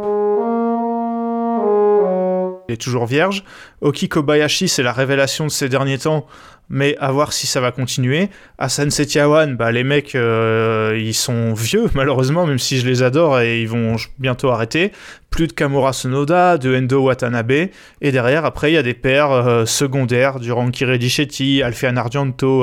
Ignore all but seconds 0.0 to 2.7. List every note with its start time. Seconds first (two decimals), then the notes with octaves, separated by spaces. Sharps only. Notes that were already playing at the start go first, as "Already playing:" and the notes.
Already playing: G#3
0.37 A#3
0.77 A#3
1.59 G#3
1.99 F#3